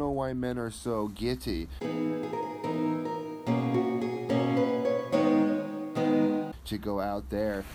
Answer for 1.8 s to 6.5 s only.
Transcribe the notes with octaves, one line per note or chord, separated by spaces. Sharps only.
E3 B3 D#4 G#4
G#4
A#4
G#4
E3 B3 D#4 A#4
A#4
B2 A#3 C#4 G#4
F#4
G#4
B2 A#3 C#4 A#4
B4
C#5
D#3 G#3 B3 D#4 C#5
D#3 G#3 B3 D#4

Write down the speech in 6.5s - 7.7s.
to go out there